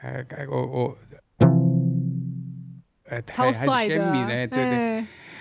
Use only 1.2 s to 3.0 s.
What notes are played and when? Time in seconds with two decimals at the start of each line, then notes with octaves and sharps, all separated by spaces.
1.41 C3 E3 F3